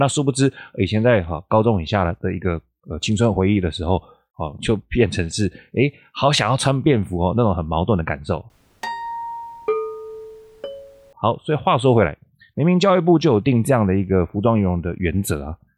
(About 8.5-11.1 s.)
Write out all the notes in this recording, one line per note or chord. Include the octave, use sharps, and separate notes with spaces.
A#5
A4
C#5